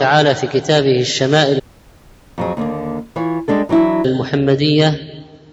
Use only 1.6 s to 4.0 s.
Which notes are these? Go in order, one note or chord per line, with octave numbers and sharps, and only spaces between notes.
F2 F#3 G#4
D#2 D3 A#3
E3 F4 C#5
G3 G#3 D4 A4
E3 F#3 D4 E4